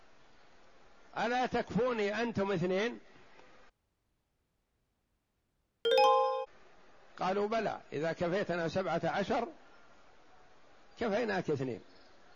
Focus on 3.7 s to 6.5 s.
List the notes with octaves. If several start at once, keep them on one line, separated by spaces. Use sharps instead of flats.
A#4
C5
G#5
C6